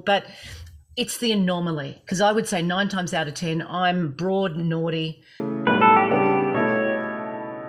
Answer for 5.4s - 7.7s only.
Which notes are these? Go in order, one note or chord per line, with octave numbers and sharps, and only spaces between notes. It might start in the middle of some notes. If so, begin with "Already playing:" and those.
Already playing: C#3 E3 A3
B1 A2 G3 B3 B4
A4
G4
C#3 G3 B3 D4 G4
B2 A3 E4 C#5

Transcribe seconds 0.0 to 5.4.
But it's the anomaly because I would say nine times out of 10, I'm broad, naughty.